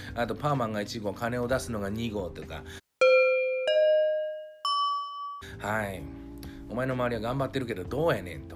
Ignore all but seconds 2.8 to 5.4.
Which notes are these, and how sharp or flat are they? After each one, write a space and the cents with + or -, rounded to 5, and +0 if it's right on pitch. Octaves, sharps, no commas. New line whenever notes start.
C5 -25
D#5 -15
D6 -45